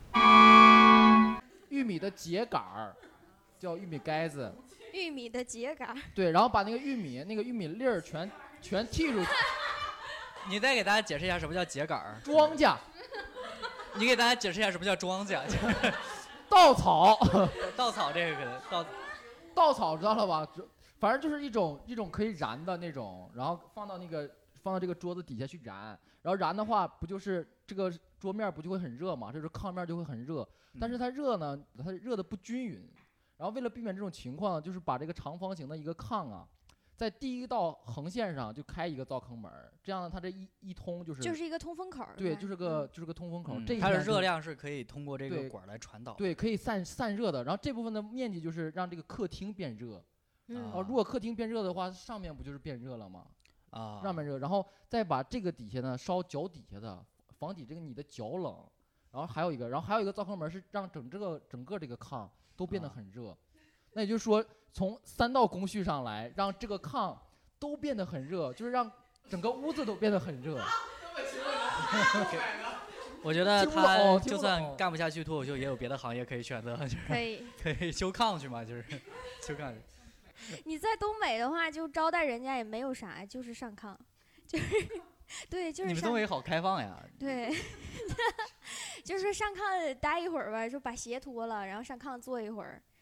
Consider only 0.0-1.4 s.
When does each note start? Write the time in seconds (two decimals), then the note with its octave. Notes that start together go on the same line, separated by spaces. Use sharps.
0.15 A3 F#4 G#5 B5 C#6 D6